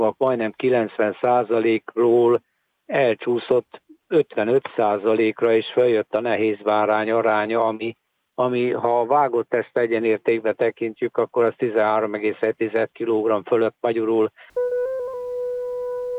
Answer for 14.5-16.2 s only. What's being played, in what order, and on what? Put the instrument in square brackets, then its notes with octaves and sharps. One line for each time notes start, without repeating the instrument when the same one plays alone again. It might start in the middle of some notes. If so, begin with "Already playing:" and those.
[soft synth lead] B4
B4
C5
B4
C5
B4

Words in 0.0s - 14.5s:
majdnem 90% ról elcsúszott 55%-ra is feljött a nehéz bárány aránya, ami, ami ha a vágott ezt egyenértékbe tekintjük, akkor az 13,7 kg fölött magyarul